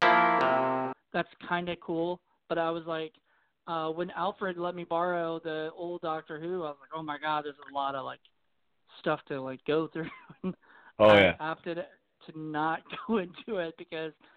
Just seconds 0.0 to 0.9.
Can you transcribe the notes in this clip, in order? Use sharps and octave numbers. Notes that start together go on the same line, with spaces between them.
F3 A#3 E4
C3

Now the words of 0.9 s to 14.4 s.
that's kind of cool. But I was like, uh, when Alfred let me borrow the old Doctor Who, I was like, oh my god, there's a lot of like stuff to like go through. Oh I yeah. I opted to not go into it because